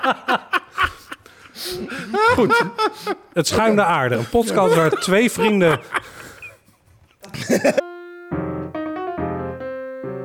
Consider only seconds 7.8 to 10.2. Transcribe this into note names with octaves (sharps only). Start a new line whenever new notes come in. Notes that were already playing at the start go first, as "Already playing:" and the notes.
Already playing: F4
F2 C3 D#3 F#3
D#4
D#4
F#4
F4
F2 C3 F3 G#3 D#4
C4
C4
C3 F#3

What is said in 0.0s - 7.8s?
Goed. Het schuimde aarde. Een podcast waar twee vrienden...